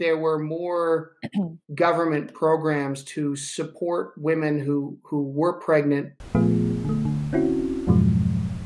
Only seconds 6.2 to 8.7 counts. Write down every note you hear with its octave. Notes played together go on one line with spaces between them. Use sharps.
A#2 F3 A3 B3 F4 G#4
D3 A3
D3
C4 C#4 E4 F#4
F2 G#2 B2 F3 F#3 G#3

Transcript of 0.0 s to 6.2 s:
there were more government programs to support women who who were pregnant